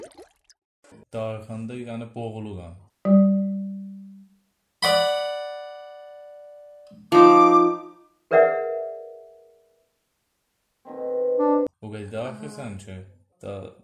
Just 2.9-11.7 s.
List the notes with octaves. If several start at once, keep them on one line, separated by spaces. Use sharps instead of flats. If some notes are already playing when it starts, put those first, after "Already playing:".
G3
D5 F#5 B5
F3 D#4 D6
G#4 A#4 B4 D5 E5 F#5
B2 D#3 C4
D4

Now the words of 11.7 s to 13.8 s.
O qədər daxilsən ki, da